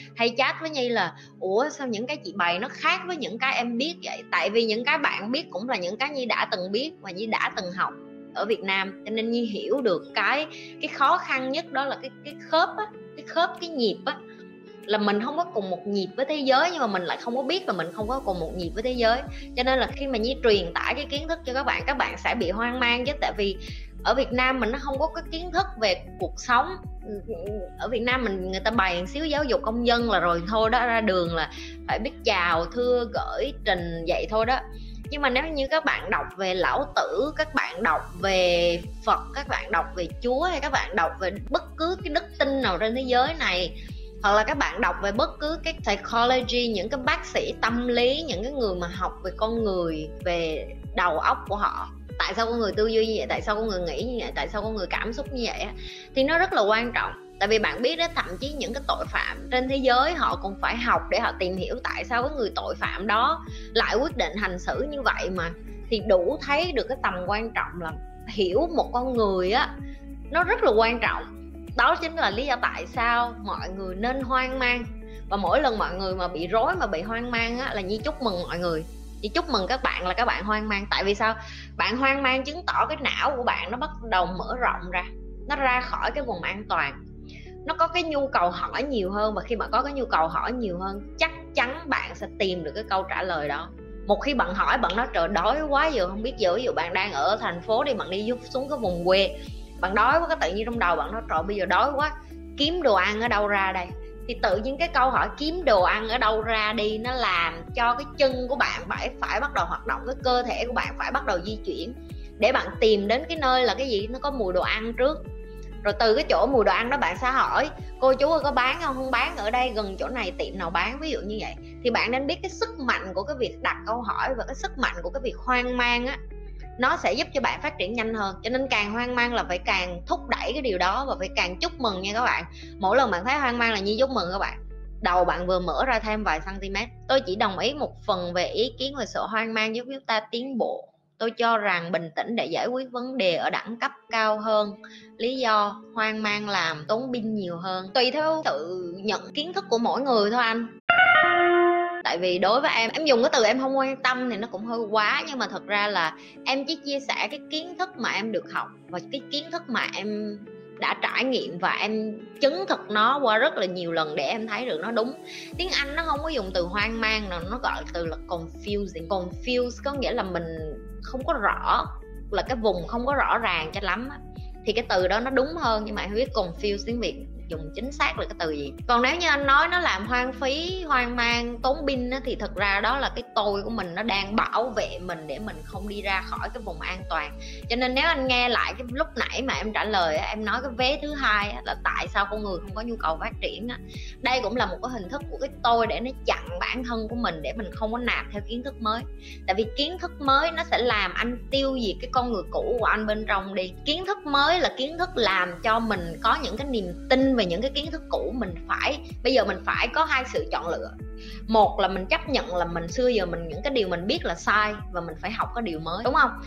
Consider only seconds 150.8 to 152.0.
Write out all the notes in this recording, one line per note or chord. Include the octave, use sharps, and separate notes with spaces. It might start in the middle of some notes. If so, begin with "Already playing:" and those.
F5
F#5
F5
D#5
F4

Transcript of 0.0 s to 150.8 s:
hay chat với nhi là, ủa, sao những cái chị bày nó khác với những cái em biết vậy? Tại vì những cái bạn biết cũng là những cái nhi đã từng biết và nhi đã từng học ở Việt Nam. Cho nên Nhi hiểu được cái cái khó khăn nhất đó là cái cái khớp á, cái khớp, cái nhịp á là mình không có cùng một nhịp với thế giới, nhưng mà mình lại không có biết và mình không có cùng một nhịp với thế giới. Cho nên là khi mà Nhi truyền tải cái kiến thức cho các bạn các bạn sẽ bị hoang mang chứ. Tại vì ở Việt Nam mình nó không có cái kiến thức về cuộc sống. Ở Việt Nam mình người ta bày xíu giáo dục công dân là rồi thôi đó, ra đường là phải biết chào, thưa, gửi, trình, vậy thôi đó. Nhưng mà nếu như các bạn đọc về lão tử, các bạn đọc về phật, các bạn đọc về chúa, hay các bạn đọc về bất cứ cái đức tin nào trên thế giới này hoặc là các bạn đọc về bất cứ cái psychology, những cái bác sĩ tâm lý, những cái người mà học về con người, về đầu óc của họ. Tại sao con người tư duy như vậy? Tại sao con người nghĩ như vậy? Tại sao con người cảm xúc như vậy thì nó rất là quan trọng. Tại vì bạn biết đó, thậm chí những cái tội phạm trên thế giới họ cũng phải học để họ tìm hiểu tại sao cái người tội phạm đó lại quyết định hành xử như vậy mà thì đủ thấy được cái tầm quan trọng là hiểu một con người á, nó rất là quan trọng đó chính là lý do tại sao mọi người nên hoang mang. Và mỗi lần mọi người mà bị rối, mà bị hoang mang á, là như chúc mừng mọi người. Chỉ chúc mừng các bạn là các bạn hoang mang. Tại vì sao? Bạn hoang mang chứng tỏ cái não của bạn nó bắt đầu mở rộng ra. Nó ra khỏi cái vùng an toàn. Nó có cái nhu cầu hỏi nhiều hơn. Và khi mà có cái nhu cầu hỏi nhiều hơn, chắc chắn bạn sẽ tìm được cái câu trả lời đó. Một khi bạn hỏi, bạn nói, trời đói quá giờ, không biết giờ ví dụ bạn đang ở thành phố đi, bạn đi xuống cái vùng quê bạn đói quá, cái tự nhiên trong đầu bạn nói, trời, bây giờ đói quá, kiếm đồ ăn ở đâu ra đây? Thì tự nhiên cái câu hỏi kiếm đồ ăn ở đâu ra đi, nó làm cho cái chân của bạn phải phải bắt đầu hoạt động, cái cơ thể của bạn phải bắt đầu di chuyển để bạn tìm đến cái nơi là cái gì? Nó có mùi đồ ăn trước. Rồi từ cái chỗ mùi đồ ăn đó bạn sẽ hỏi, cô chú ơi, có bán không? Không bán ở đây, gần chỗ này tiệm nào bán? Ví dụ như vậy. Thì bạn nên biết cái sức mạnh của cái việc đặt câu hỏi và cái sức mạnh của cái việc hoang mang á nó sẽ giúp cho bạn phát triển nhanh hơn. Cho nên càng hoang mang là phải càng thúc đẩy cái điều đó và phải càng chúc mừng nha các bạn. Mỗi lần bạn thấy hoang mang là như chúc mừng các bạn. Đầu bạn vừa mở ra thêm vài cm tôi chỉ đồng ý một phần về ý kiến về sự hoang mang giúp chúng ta tiến bộ tôi cho rằng bình tĩnh để giải quyết vấn đề ở đẳng cấp cao hơn. Lý do hoang mang làm tốn pin nhiều hơn. Tùy theo tự nhận kiến thức của mỗi người thôi anh.